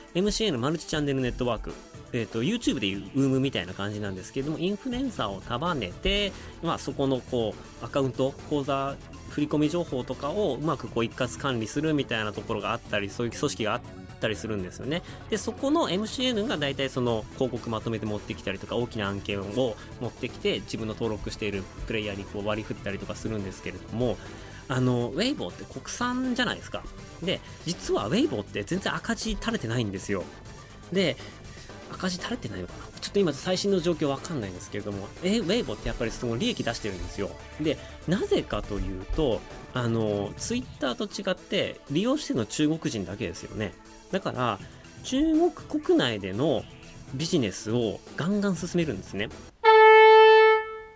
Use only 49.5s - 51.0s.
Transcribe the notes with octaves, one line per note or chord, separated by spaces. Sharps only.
A4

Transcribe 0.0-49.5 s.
MCN マルチチャンネルネットワーク。えっ、ー、と、YouTube でいう UM みたいな感じなんですけれども、インフルエンサーを束ねて、まあ、そこの、こう、アカウント、口座、振込情報とかをうまくこう一括管理するみたいなところがあったり、そういう組織があったりするんですよね。で、そこの MCN が大体その広告まとめて持ってきたりとか、大きな案件を持ってきて、自分の登録しているプレイヤーにこう割り振ったりとかするんですけれども、あの、ウェイボーって国産じゃないですか。で、実はウェイボーって全然赤字垂れてないんですよ。で、赤字垂れてないのかな？ちょっと今最新の状況わかんないんですけれども、え、ウェイボーってやっぱりその利益出してるんですよ。で、なぜかというと、あの、ツイッターと違って利用してるのは中国人だけですよね。だから、中国国内でのビジネスをガンガン進めるんですね。